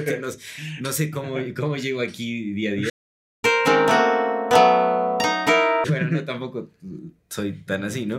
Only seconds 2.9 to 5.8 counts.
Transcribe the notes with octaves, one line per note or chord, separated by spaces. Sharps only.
A#4 C5
D#3 G#3 C4 C#4
A3 A#3 F#4
F#3 A3 B3
D#4 A#5
D#4 E4 A#4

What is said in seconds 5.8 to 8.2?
Bueno, no tampoco soy tan así, ¿no?